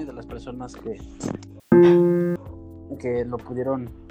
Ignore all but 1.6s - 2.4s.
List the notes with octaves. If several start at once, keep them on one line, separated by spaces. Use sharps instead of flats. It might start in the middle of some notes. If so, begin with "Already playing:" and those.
F3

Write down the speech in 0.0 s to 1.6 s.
y de las personas que,